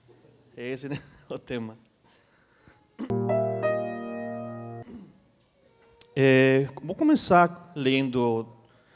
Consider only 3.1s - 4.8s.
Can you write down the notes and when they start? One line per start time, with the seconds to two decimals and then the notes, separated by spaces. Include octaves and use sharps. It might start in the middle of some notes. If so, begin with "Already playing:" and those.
Already playing: A#2 G3
3.29 E5
3.63 D#5